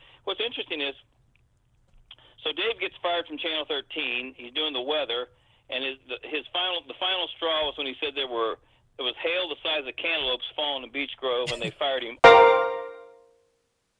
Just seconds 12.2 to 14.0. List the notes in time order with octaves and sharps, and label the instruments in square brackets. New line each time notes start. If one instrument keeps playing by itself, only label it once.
[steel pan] A#4 C5 F5 G5 A#5 D6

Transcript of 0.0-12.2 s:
what's interesting is, so Dave gets fired from Channel 13. He's doing the weather, and his the, his final the final straw was when he said there were there was hail the size of cantaloupes falling in Beech Grove, and they fired him